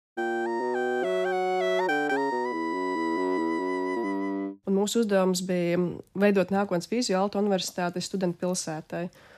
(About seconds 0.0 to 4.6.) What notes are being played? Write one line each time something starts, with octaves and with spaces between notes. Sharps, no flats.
A#2 G5
A#5
B2
G5
F#3 E5
G5
F#5
E5
A#5
D3 G5
C#3 G5
A#5
B2
B5
E2
F#2
E2
F#2
E2
F#2
A#2
G2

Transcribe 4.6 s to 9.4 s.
Mūsu uzdevums bija veidot nākotnes vīziju Alta Universitātes studentu pilsētai.